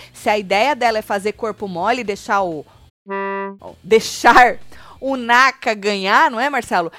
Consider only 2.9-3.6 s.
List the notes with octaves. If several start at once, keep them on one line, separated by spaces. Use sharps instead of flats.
G3